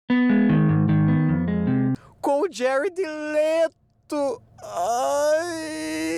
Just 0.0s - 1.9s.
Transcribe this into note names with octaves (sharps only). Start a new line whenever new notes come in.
B3
G#3
D#3
G#2
D#3
B3
F2
G#3
C3